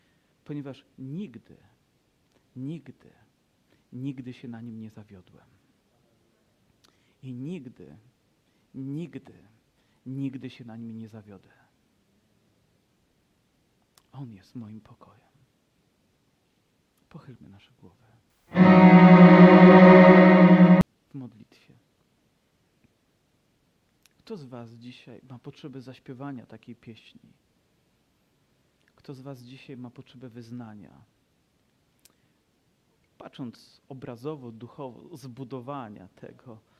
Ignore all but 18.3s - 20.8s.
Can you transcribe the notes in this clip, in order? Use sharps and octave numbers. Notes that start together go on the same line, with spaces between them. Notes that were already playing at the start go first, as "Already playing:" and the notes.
F3 F#3 D#4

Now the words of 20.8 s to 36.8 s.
w modlitwie. Kto z Was dzisiaj ma potrzebę zaśpiewania takiej pieśni? Kto z Was dzisiaj ma potrzebę wyznania? Patrząc obrazowo, duchowo, zbudowania tego